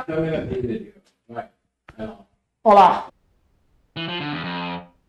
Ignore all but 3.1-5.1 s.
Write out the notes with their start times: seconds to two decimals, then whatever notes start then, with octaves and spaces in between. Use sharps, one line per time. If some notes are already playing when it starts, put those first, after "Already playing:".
3.97 E3
4.08 F3
4.20 D3
4.32 E2
4.44 F2